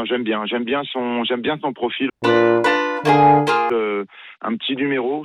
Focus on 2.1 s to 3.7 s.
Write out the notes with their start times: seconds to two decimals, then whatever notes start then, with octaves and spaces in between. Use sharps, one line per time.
2.23 A#2 D4 F4 B4
2.64 D4 F4 B4
3.05 D3 A#3 F4 G#4
3.47 A#3 F4 G#4